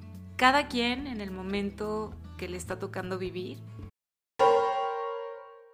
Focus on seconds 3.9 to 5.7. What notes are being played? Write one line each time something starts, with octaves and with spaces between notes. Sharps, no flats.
A#4 C5 C#5 G5 B5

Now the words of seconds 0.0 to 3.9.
cada quien en el momento que le está tocando vivir